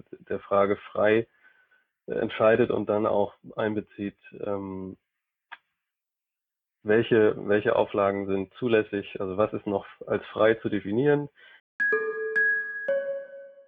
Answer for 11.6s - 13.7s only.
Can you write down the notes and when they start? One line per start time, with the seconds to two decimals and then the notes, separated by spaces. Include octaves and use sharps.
11.80 G#6
11.92 A4
12.36 G#6
12.88 C#5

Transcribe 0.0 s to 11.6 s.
der Frage frei äh, entscheidet und dann auch einbezieht, ähm, welche, welche Auflagen sind zulässig, also was ist noch als frei zu definieren,